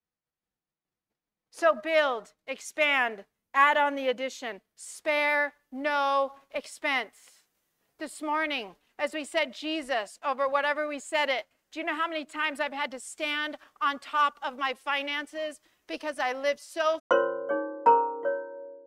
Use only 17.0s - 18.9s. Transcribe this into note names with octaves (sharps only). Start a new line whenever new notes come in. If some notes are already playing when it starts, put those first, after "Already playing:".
C#4 F4 A#4 C5 C#5 C6
D#4 G#4 C#5
C#4 G#4 A#4 C5 A#5
F4 A#4 C#5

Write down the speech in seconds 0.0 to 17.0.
So build, expand, add on the addition, spare no expense. This morning, as we said Jesus over whatever we said it, do you know how many times I've had to stand on top of my finances because I live so